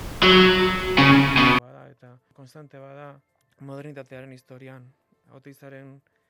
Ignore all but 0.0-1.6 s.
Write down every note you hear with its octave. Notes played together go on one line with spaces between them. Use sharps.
F#3
C#3
B2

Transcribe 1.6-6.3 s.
bada, eta konstante bada modernitatearen historian, autizaren